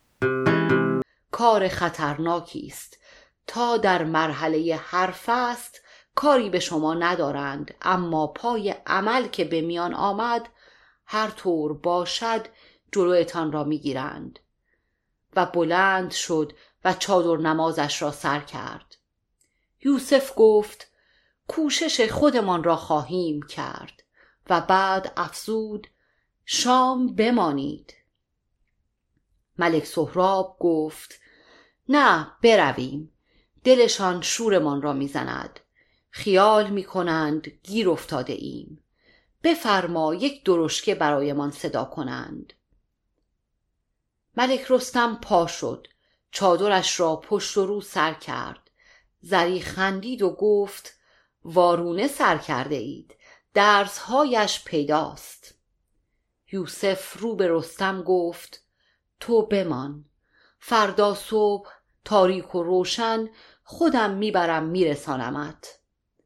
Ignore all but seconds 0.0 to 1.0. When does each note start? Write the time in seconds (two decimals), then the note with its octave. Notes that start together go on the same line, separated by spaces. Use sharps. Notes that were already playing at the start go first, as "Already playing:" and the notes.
0.22 C3
0.46 E3 G#3 C#4
0.69 C3